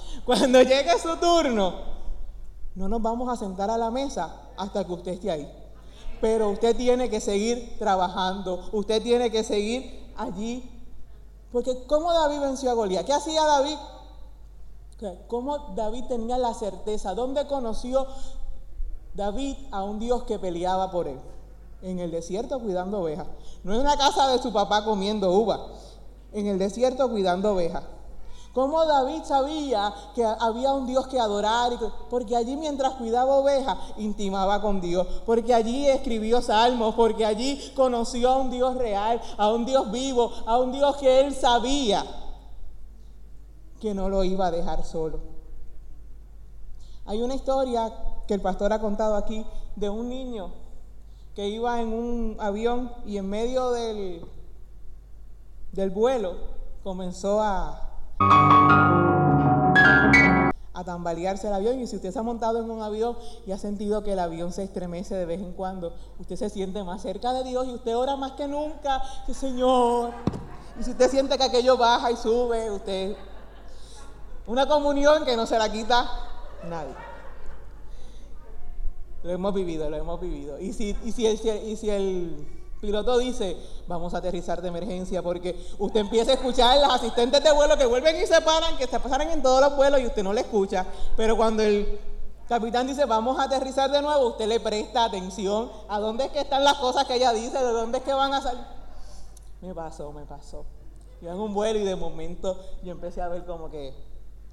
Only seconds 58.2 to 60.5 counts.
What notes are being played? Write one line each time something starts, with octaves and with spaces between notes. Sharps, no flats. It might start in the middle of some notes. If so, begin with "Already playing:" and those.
Already playing: G2 C#6 D#6
D3 C#6 D#6
D3 C#6 D#6
G2 D#6 F6
F3
D3
C#2
B2
F#3
G#6
C#2 F6 G6
C#2
B6 C#7
F#3